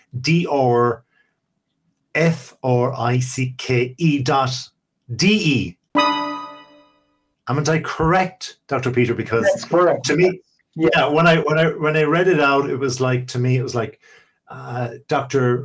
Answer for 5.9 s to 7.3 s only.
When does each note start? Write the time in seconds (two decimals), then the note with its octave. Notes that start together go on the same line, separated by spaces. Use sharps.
5.95 D4 B5 D#6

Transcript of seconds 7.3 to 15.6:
I'm I correct, Dr. Peter? Because That's correct. to me, yeah, when I when I when I read it out, it was like to me, it was like uh, Dr.